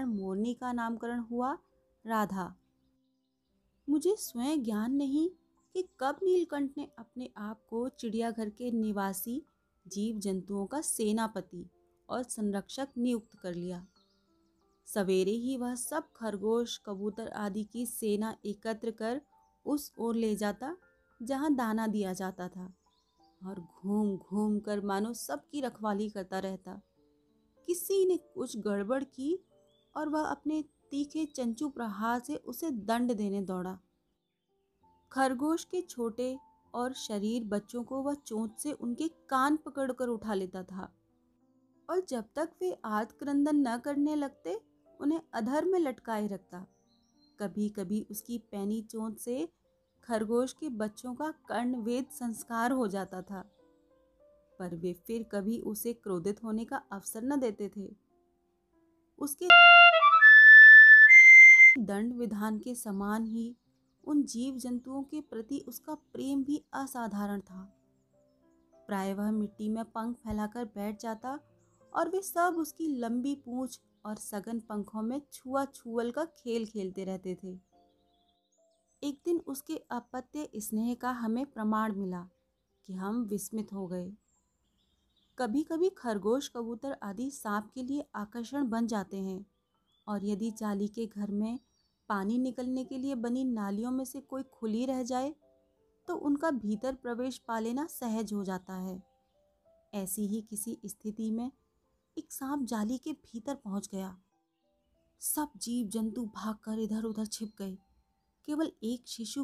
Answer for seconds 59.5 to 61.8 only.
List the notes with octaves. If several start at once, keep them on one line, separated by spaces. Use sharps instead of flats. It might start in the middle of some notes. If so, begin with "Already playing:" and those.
Already playing: F5
E5
D6
E6
A6
C7